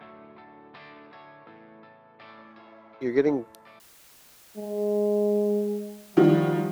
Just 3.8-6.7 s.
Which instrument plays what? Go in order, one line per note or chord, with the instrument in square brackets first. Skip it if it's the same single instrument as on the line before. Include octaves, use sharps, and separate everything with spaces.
[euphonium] G#3
[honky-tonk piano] D#3 F3 F#4 [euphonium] G3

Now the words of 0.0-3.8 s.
You're getting